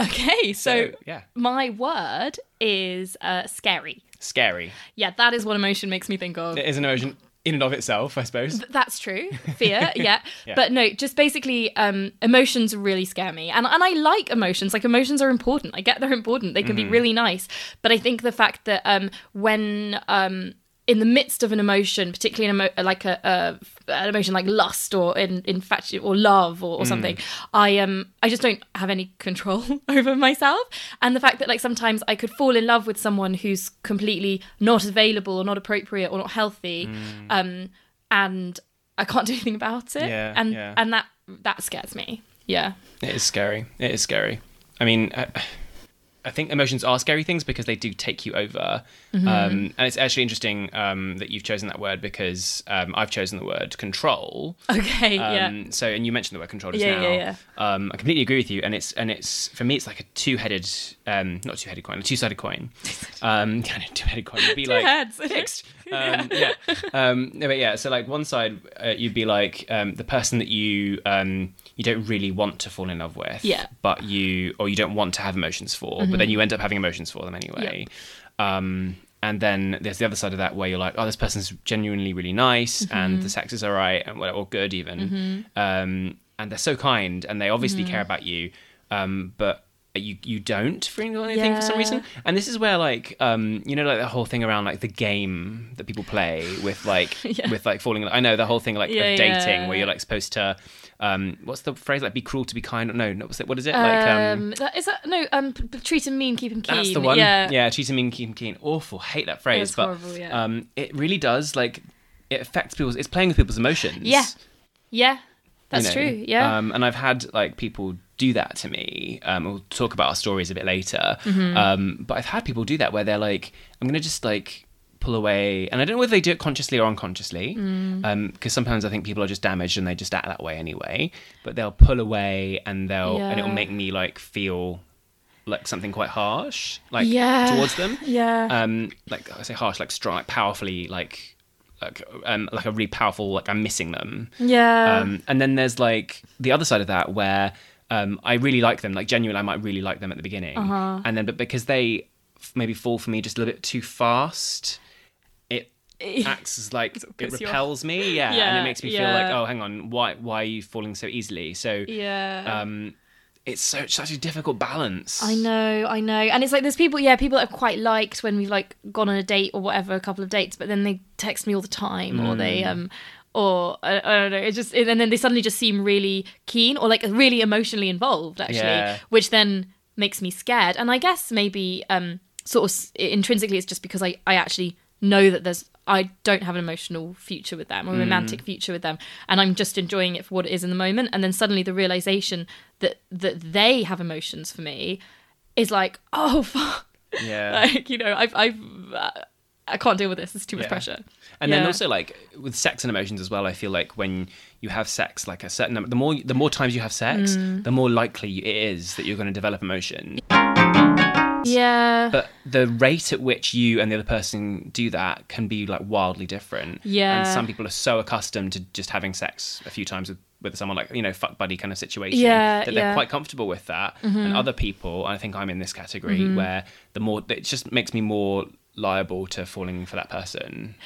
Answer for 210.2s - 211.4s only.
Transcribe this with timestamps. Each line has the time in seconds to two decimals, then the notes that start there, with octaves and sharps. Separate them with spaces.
210.30 G#3 C4 C#4 F4 A#4
210.56 F3 C4 D#4 G4 A4
210.74 D3 G#3 A3 C#4 D4
210.97 F#4 C#5 F#5 G#5
211.14 C#4 D#4